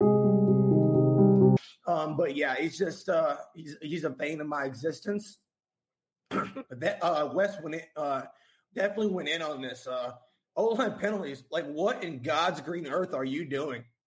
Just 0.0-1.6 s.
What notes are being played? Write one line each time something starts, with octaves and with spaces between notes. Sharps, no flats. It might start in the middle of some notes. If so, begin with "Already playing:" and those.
C3 G#3 G#4
G3
C3
D#3
C3
G3
C3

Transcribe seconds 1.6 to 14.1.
Um, but yeah, he's just uh, he's he's a bane of my existence. that uh, Wes went in, uh, definitely went in on this. Uh, O line penalties. Like, what in God's green earth are you doing?